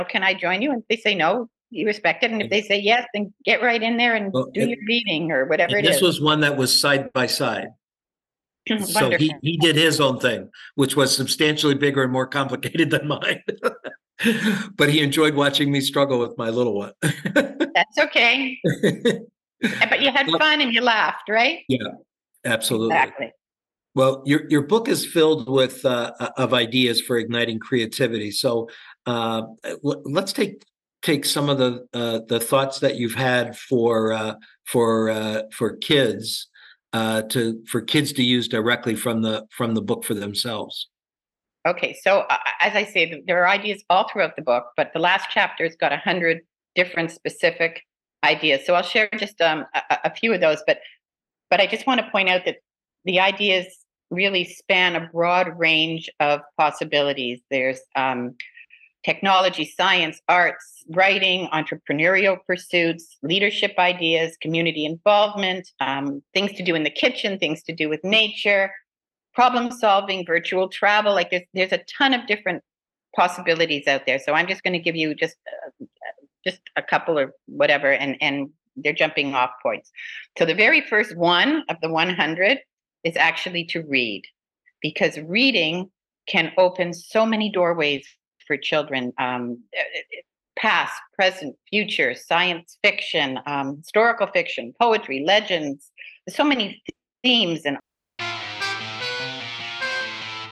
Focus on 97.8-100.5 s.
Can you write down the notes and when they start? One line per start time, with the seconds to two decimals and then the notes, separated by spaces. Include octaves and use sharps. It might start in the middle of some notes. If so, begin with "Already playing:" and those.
98.20 A2 F4
98.40 G#2
98.60 A2 G4
98.80 A2
99.00 B2 B4
99.20 C3
99.41 A#2
99.60 A#2
99.81 B2 C5
100.01 A2
100.22 A2